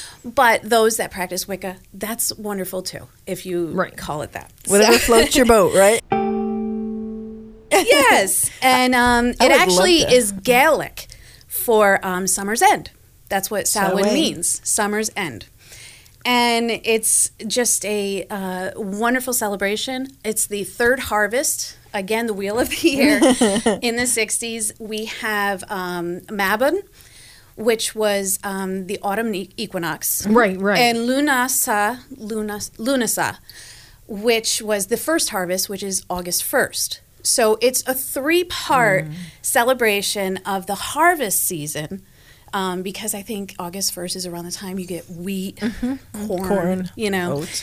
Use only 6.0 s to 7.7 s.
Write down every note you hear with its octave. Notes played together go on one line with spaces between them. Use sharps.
A3 G4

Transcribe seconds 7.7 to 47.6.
yes. And um, it actually is Gaelic for um, summer's end. That's what Samhain Samhain. means, summer's end. And it's just a uh, wonderful celebration. It's the third harvest, again, the wheel of the year in the 60s. We have um, Mabon, which was um, the autumn equinox. Right, right. And Lunasa, Lunas, Lunasa, which was the first harvest, which is August 1st. So it's a three part celebration of the harvest season. Um, because I think August 1st is around the time you get wheat, corn, Corn, you know. oats.